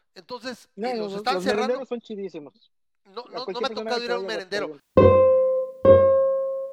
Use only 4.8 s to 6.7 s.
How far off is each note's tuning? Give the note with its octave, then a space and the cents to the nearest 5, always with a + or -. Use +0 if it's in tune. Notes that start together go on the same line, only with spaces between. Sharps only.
C5 -5
C5 +45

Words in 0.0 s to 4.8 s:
Entonces, No, eh, los los, están los cerrando. merenderos son chidísimos. No, no, no me ha tocado ir a un merendero.